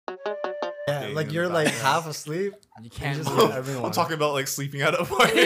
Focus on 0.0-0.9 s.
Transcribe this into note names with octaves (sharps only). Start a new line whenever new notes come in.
F#3
C#5
G#3 D5
F#3
F3